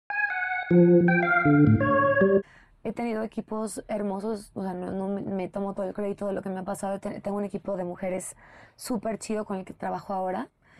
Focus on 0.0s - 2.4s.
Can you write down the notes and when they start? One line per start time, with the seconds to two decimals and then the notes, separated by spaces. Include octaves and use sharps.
0.10 G#5
0.30 F#5
0.71 F3
1.08 G5
1.23 F5
1.45 D3
1.67 A2
1.80 C#5
2.21 G3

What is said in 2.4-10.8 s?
He tenido equipos hermosos, o sea, no, me tomo todo el crédito de lo que me ha pasado. Tengo un equipo de mujeres súper chido con el que trabajo ahora